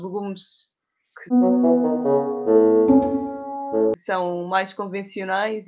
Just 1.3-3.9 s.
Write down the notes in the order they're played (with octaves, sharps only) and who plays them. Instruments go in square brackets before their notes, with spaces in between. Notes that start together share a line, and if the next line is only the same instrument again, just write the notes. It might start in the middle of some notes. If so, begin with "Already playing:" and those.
Already playing: [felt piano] B3
[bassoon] F#3
E3
D#3
C#3
A2
[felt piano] C#4
[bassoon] A2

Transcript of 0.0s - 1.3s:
legumes que